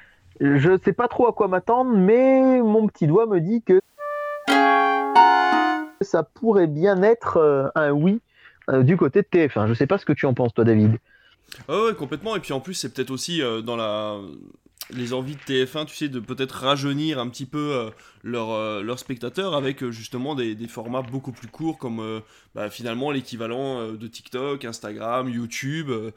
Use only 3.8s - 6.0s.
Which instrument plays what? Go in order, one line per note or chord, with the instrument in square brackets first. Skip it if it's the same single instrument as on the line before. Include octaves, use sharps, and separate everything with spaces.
[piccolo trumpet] D5
[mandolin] C#4 G4 G#4 [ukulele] F5 [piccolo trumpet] G5
[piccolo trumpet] F4 [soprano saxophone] F#5 [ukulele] A#5
[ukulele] D#4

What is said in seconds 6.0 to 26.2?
ça pourrait bien être un oui du côté de TF1. Je ne sais pas ce que tu en penses, toi, David. Oh ouais, complètement. Et puis en plus, c'est peut-être aussi dans la les envies de TF1, tu sais, de peut-être rajeunir un petit peu euh, euh, leurs spectateurs avec euh, justement des, formats beaucoup plus courts comme bah, finalement l'équivalent de TikTok, Instagram, YouTube,